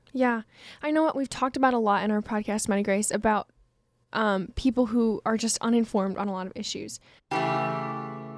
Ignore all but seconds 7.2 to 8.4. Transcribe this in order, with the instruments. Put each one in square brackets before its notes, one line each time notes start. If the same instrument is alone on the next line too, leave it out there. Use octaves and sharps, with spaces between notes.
[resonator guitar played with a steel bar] C#3 E3 A3 G4